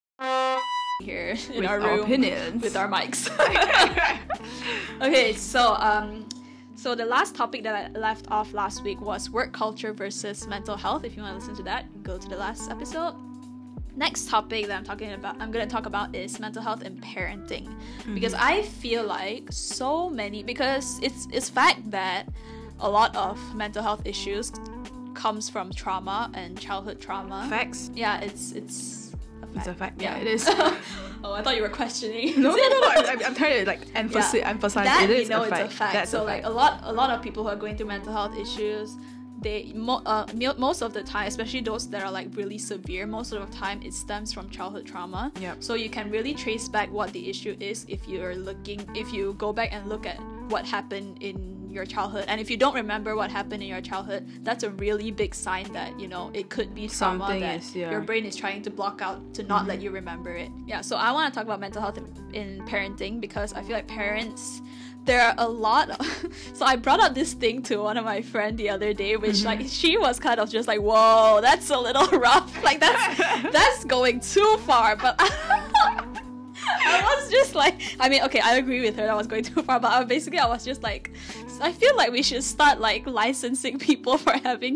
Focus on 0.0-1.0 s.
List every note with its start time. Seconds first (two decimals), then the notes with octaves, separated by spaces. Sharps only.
0.21 C4
0.56 B5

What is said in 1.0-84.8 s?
here in Mm-hmm. With our our room opinions. with our mics. okay, so um, so the last topic that I left off last week was work culture versus mental health. If you want to listen to that, go to the last episode. Next topic that I'm talking about, I'm gonna talk about is mental health and parenting, mm-hmm. because I feel like so many because it's it's fact that a lot of mental health issues comes from trauma and childhood trauma. Facts. Yeah, it's it's. It's a fact. Yeah, it is. oh, I thought you were questioning. no, no, no, no. I'm, I'm trying to like emphasize, Yeah. emphasize. that it is know a it's fact. a fact. That's so a like a lot, a lot of people who are going through mental health issues, they mo- uh, most of the time, especially those that are like really severe, most of the time it stems from childhood trauma. Yep. So you can really trace back what the issue is if you're looking, if you go back and look at what happened in your childhood, and if you don't remember what happened in your childhood, that's a really big sign that you know it could be trauma Something that is, yeah. your brain is trying to block out to not let mm-hmm. you remember it. Yeah. So I want to talk about mental health in, in parenting because I feel like parents there are a lot of, so i brought up this thing to one of my friend the other day which like mm-hmm. she was kind of just like whoa that's a little rough like that's that's going too far but I was just like, I mean, okay, I agree with her that I was going too far, but I, basically, I was just like, I feel like we should start like licensing people for having